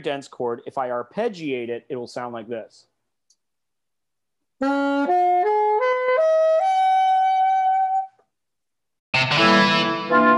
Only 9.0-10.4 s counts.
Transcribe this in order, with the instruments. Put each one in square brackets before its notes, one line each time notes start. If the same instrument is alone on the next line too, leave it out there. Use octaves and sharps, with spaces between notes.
[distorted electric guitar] C3
D3
[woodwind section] A2 G3 A#3 E4 [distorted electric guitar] E3
[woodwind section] E3 A#3 D4 F4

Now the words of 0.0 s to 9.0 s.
dense chord. If I arpeggiate it, it will sound like this.